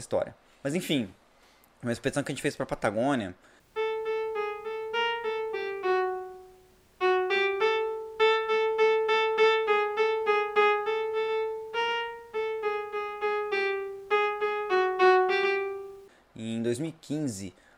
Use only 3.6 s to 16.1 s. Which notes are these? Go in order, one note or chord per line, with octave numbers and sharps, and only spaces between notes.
A4
A4
G#4
A4
A#4
A4
G4
F#4
F#4
G4
A4
A4
A4
A4
A4
A4
G#4
A4
G#4
G#4
A4
A4
A#4
A4
G#4
G#4
G#4
G4
G#4
G#4
F#4
F#4
G4